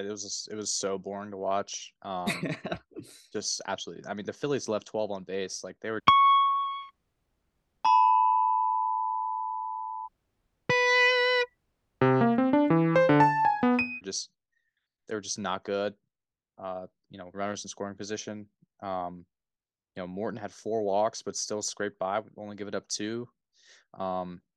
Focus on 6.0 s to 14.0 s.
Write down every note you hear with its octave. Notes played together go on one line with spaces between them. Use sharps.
C#6
A5 B5
B4
C3
A#3
C4
D4
E3
C5
D3
A5
G#5
B3
D#7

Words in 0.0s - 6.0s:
it. It was just, it was so boring to watch. Um, just absolutely. I mean, the Phillies left twelve on base. Like they were